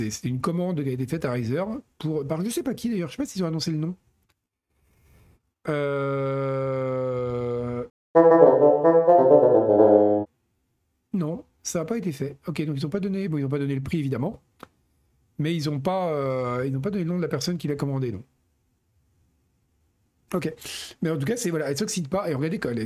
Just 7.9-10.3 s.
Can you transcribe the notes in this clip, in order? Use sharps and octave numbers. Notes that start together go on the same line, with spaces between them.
E3
E3
D3
C3
D3
E3
F3
C3
D3
B2
A2
G#2
A2
G#2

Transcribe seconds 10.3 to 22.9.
non, ça n'a pas été fait. Ok, donc ils n'ont pas donné, bon, ils n'ont pas donné le prix évidemment, mais ils n'ont pas, euh, n'ont pas donné le nom de la personne qui l'a commandé, non. Ok, mais en tout cas, c'est voilà, s'oxyde pas et regardez,